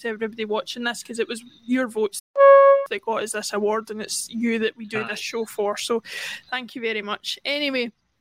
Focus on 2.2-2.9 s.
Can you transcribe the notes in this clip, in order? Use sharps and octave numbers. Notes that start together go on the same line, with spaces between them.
C#5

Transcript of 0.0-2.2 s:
to everybody watching this because it was your votes